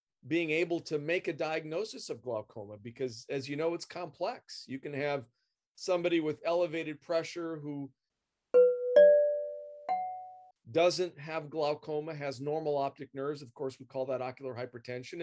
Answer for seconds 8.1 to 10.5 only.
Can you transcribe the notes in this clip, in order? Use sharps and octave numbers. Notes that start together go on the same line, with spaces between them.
B4
D5
F#5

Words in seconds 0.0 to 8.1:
being able to make a diagnosis of glaucoma because, as you know, it's complex. You can have somebody with elevated pressure who